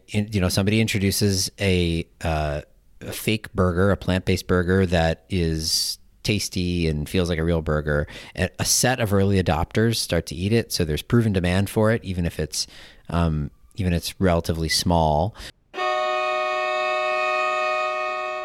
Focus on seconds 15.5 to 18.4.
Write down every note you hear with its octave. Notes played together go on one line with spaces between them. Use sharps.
F#4 D#5